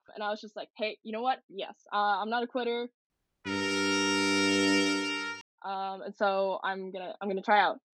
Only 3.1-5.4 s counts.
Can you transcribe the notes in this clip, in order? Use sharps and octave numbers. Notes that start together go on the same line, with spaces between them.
G2 A4 A#4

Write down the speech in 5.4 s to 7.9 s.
um, and so I'm gonna I'm gonna try out.